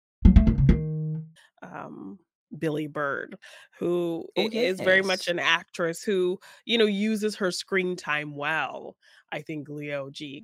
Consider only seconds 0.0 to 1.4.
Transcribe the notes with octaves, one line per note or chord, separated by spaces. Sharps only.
F#3
A3
D#3
C#3
D#3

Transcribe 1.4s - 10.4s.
um Billie Bird, who oh, yes. is very much an actress who, you know, uses her screen time well. I think Leo G.